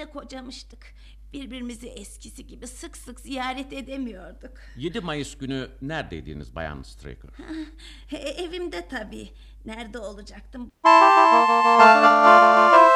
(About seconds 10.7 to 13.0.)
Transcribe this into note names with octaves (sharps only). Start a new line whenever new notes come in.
E4 A5 C6
G4
E4
A#3
A#3
A#3
A3 F5 A5
D4
D5 F5
A3
F4
A3
F4
E4 C5 E5